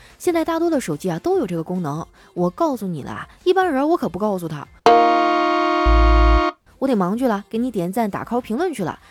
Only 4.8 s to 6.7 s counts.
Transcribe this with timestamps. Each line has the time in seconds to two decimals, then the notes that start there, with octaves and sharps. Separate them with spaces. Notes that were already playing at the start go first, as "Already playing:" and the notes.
4.86 A#3 D#4 F4 C#6
5.86 A1